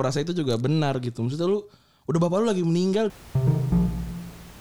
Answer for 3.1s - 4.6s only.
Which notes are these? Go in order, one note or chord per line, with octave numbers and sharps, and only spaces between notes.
C3
D#3
A#1 F3